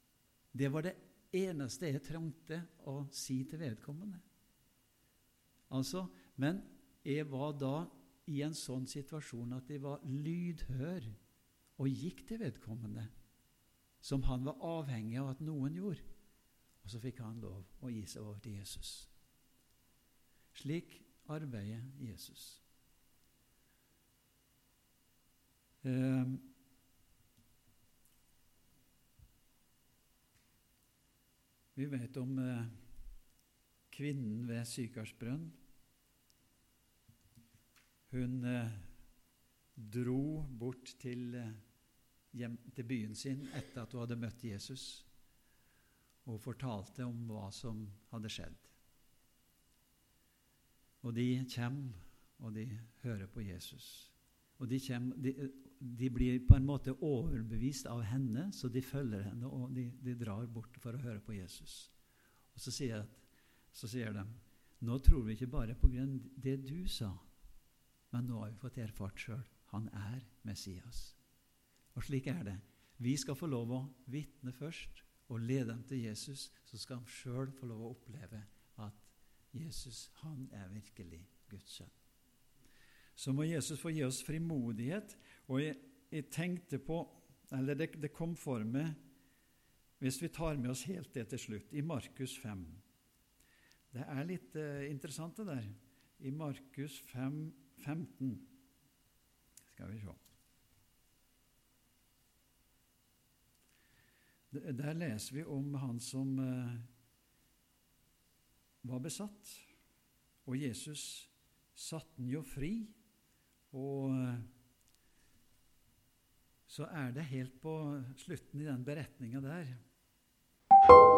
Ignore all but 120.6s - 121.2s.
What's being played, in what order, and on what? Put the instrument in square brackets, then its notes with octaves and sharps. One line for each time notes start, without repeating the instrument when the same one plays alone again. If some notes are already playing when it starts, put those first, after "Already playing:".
[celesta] G5
[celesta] B4 [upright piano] C6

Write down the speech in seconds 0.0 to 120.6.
Det var det eneste jeg trengte å si til vedkommende. Altså, men jeg var da i en sånn situasjon at jeg var lydhør og gikk til vedkommende, som han var avhengig av at noen gjorde. Og så fikk han lov å gi seg over til Jesus. Slik arbeider Jesus. Um, vi vet om uh, kvinnen ved Sykarsbrønn. Hun eh, dro bort til, eh, hjem, til byen sin etter at hun hadde møtt Jesus, og fortalte om hva som hadde skjedd. Og de kommer, og de hører på Jesus. Og de, kommer, de, de, blir på en måte overbevist av henne, så de følger henne, og de, de drar bort for å høre på Jesus. Og så sier at så sier de nå tror vi ikke bare på grunn av det du sa, men nå har vi fått erfart sjøl han er Messias. Og slik er det. Vi skal få lov å vitne først og lede dem til Jesus, så skal de sjøl få lov å oppleve at Jesus, han er virkelig Guds sønn. Så må Jesus få gi oss frimodighet. Og jeg, jeg tenkte på Eller det, det kom for meg, hvis vi tar med oss helt det til slutt, i Markus 5. Det er litt uh, interessant, det der. I Markus 5, 15 Skal vi se Der leser vi om han som uh, var besatt. Og Jesus satte den jo fri. Og uh, så er det helt på slutten i den beretninga der